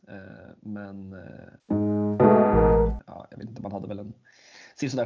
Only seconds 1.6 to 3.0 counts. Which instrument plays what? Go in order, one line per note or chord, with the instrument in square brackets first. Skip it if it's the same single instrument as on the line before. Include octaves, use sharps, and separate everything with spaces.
[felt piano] G#2 [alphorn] G#3
[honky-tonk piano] G#2 B2 [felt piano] G#3 B4 [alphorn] A3
[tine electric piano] A1 [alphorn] A#4